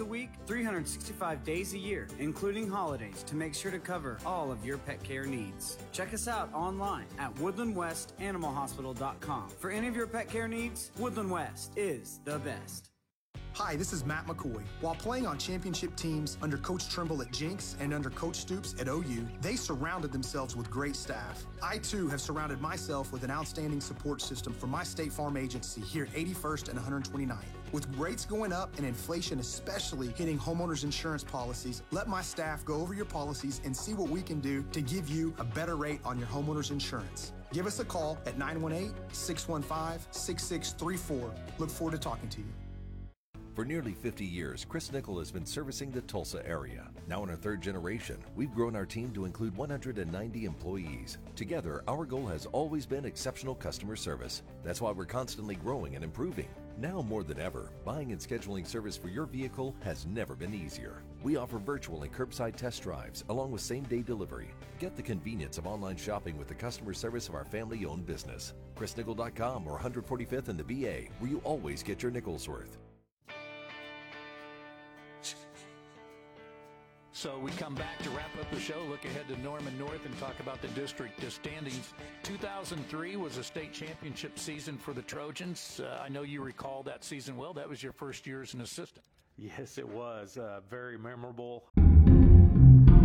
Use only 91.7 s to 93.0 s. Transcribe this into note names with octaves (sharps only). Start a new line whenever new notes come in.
D#2
F2
F3
C2
F3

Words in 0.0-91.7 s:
a week, 365 days a year, including holidays, to make sure to cover all of your pet care needs. Check us out online at woodlandwestanimalhospital.com. For any of your pet care needs, Woodland West is the best. Hi, this is Matt McCoy. While playing on championship teams under Coach Trimble at Jenks and under Coach Stoops at OU, they surrounded themselves with great staff. I too have surrounded myself with an outstanding support system from my State Farm agency here at 81st and 129th. With rates going up and inflation especially hitting homeowners insurance policies, let my staff go over your policies and see what we can do to give you a better rate on your homeowners insurance. Give us a call at 918 615 6634. Look forward to talking to you. For nearly 50 years, Chris Nikel has been servicing the Tulsa area. Now in our third generation, we've grown our team to include 190 employees. Together, our goal has always been exceptional customer service. That's why we're constantly growing and improving. Now more than ever, buying and scheduling service for your vehicle has never been easier. We offer virtual and curbside test drives along with same day delivery. Get the convenience of online shopping with the customer service of our family owned business. ChrisNikel.com or 145th in the VA, where you always get your nickels worth. So we come back to wrap up the show, look ahead to Norman North, and talk about the district standings. 2003 was a state championship season for the Trojans. Uh, I know you recall that season well. That was your first year as an assistant. Yes, it was uh, very memorable.